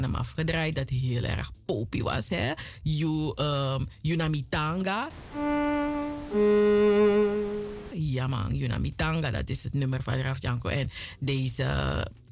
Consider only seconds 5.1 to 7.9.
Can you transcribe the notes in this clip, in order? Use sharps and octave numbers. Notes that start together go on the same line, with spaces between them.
D4
G#3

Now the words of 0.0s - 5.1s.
hem afgedraaid, dat heel erg popie was. Hè? You, um, Yunamitanga.